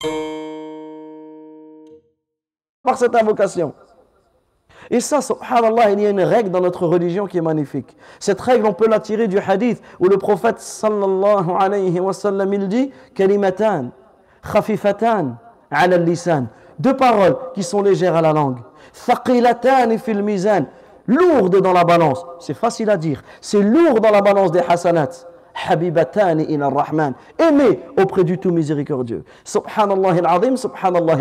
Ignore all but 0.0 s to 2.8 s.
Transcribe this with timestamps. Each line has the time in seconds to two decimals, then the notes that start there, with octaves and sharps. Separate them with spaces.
0.01 D#3 C6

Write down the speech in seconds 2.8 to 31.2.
par cette invocation. Et ça, subhanallah, il y a une règle dans notre religion qui est magnifique. Cette règle, on peut la tirer du hadith où le prophète sallallahu alayhi wa sallam, il dit Kalimatan, khafifatan, ala lisan. Deux paroles qui sont légères à la langue. Thaqilatan fil mizan lourde dans la balance. C'est facile à dire. C'est lourd dans la balance des hasanats. Habibatani ila rahman. Aimé auprès du tout miséricordieux. Subhanallah al-azim, subhanallah